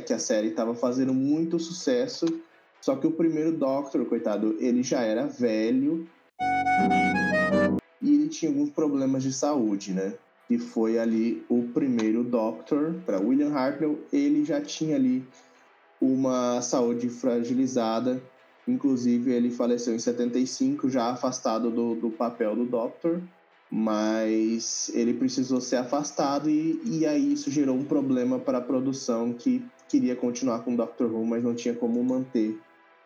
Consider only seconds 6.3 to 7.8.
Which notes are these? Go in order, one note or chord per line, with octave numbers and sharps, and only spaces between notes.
F#1 F#5
F#5
F#2 D#3 G3 B3
F#5
F#1 G#5
D#5
F#2 D#3 G3 B3 D5